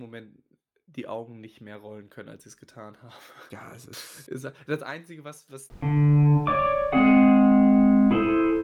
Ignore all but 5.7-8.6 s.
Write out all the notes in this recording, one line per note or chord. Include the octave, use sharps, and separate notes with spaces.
D3
C#5 D5 D6
G#3 C4 G#4 F#5
E4 G#4 A4 C5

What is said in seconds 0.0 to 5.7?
Moment die Augen nicht mehr rollen können, als ich's getan habe. Ja, es ist das Einzige, was was